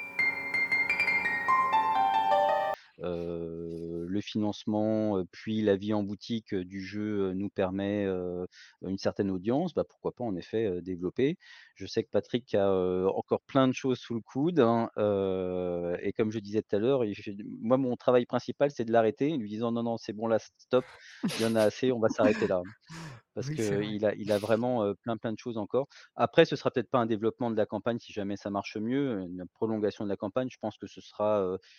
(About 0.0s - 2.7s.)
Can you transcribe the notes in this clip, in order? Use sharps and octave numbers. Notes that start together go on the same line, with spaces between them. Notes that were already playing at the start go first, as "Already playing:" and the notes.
Already playing: D7
C7
C7
C7
D7
D7
C7
A#6
C6
A5
G5
A5
D5
D#5